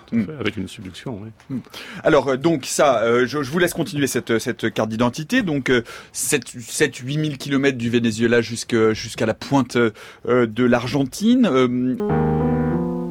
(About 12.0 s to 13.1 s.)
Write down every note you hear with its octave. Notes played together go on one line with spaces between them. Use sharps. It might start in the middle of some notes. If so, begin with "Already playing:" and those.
Already playing: G#3
D#2
B3
F3